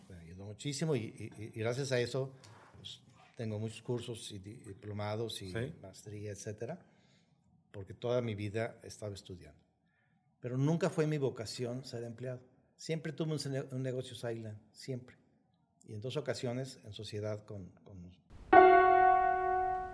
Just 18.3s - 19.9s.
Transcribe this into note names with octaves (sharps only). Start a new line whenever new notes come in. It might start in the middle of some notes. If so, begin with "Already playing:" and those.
F#4 F5